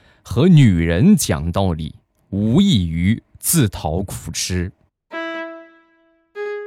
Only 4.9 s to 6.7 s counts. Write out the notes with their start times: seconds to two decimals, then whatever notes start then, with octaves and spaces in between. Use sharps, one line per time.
5.12 E4
6.36 G#4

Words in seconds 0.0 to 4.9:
和女人讲道理，无异于。自讨苦吃